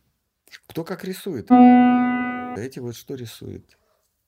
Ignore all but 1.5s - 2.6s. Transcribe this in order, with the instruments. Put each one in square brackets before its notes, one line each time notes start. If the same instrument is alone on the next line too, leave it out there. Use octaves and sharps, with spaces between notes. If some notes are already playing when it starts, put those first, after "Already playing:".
Already playing: [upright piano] B3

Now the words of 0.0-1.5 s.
Кто как рисует,